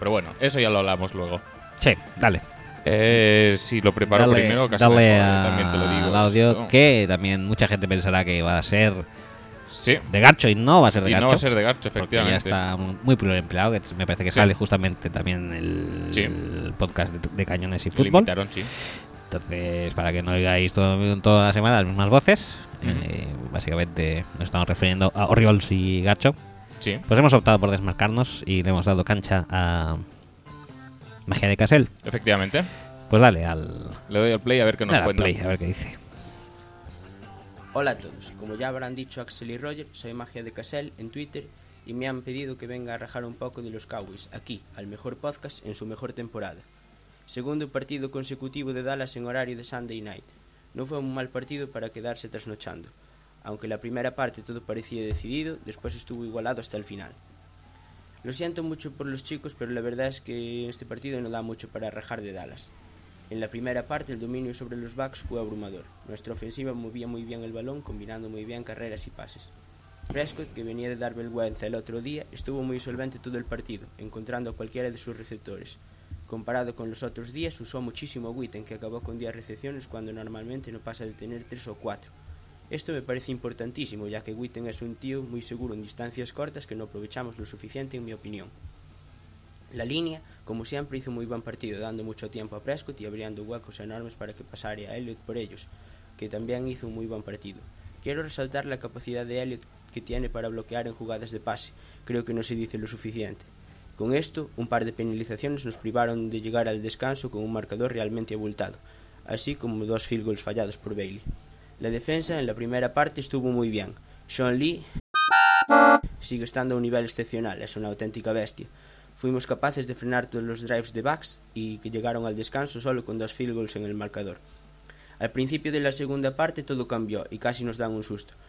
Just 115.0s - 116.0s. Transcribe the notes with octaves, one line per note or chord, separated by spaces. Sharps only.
D#6 G6
G5 A5 A#5 F6 F#6
A#3 C#4 D4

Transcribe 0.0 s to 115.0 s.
Pero bueno, eso ya lo hablamos luego. Sí, dale. Eh, si lo preparo dale primero, casi dale mejor, a- también te lo digo. al audio esto. que también mucha gente pensará que va a ser Sí, de Garcho y no va a ser de y Garcho. no va a ser de Garcho, porque ya efectivamente. está muy pluriempleado, que me parece que Sí. sale justamente también el, Sí. el podcast de, de Cañones y Fútbol. sí. Entonces, para que no oigáis todo, toda la semana las mismas voces, eh, básicamente nos estamos refiriendo a Orioles y Gacho. Sí, Pues hemos optado por desmarcarnos y le hemos dado cancha a Magia de Casel. efectivamente. Pues dale al, Le doy al play a ver qué nos cuenta. play, a ver qué dice. Hola a todos, como ya habrán dicho Axel y Roger, soy Magia de Casel en Twitter y me han pedido que venga a rajar un poco de los Cowboys, aquí, al mejor podcast en su mejor temporada. Segundo partido consecutivo de Dallas en horario de Sunday Night. No fue un mal partido para quedarse trasnochando, aunque la primera parte todo parecía decidido, después estuvo igualado hasta el final. Lo siento mucho por los chicos, pero la verdad es que este partido no da mucho para rajar de Dallas. En la primera parte el dominio sobre los backs fue abrumador. Nuestra ofensiva movía muy bien el balón, combinando muy bien carreras y pases. Prescott, que venía de dar vergüenza el otro día, estuvo muy solvente todo el partido, encontrando a cualquiera de sus receptores. Comparado con los otros días, usó muchísimo Witten, que acabó con 10 recepciones cuando normalmente no pasa de tener 3 o 4. Esto me parece importantísimo, ya que Witten es un tío muy seguro en distancias cortas que no aprovechamos lo suficiente en mi opinión. La línea, como siempre, hizo muy buen partido, dando mucho tiempo a Prescott y abriendo huecos enormes para que pasara a Elliot por ellos, que también hizo un muy buen partido. Quiero resaltar la capacidad de Elliot que tiene para bloquear en jugadas de pase, creo que no se dice lo suficiente. Con esto, un par de penalizaciones nos privaron de llegar al descanso con un marcador realmente abultado, así como dos field goals fallados por Bailey. La defensa en la primera parte estuvo muy bien. Sean Lee